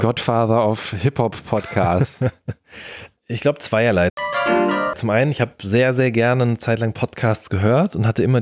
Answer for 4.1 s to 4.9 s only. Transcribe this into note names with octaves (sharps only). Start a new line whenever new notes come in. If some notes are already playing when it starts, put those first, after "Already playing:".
D5 B5
C#5 D5 F5 B5 D6 F6
G3 A#3 D4 F4
C5 D5 D#5 A#5 B5 F6